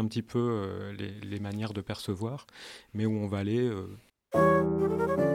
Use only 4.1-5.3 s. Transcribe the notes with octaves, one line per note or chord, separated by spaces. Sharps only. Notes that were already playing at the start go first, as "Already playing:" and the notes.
E2 E3 G3 C#5
G4
A4
A#4
C#5
D3 F3 C#4 D5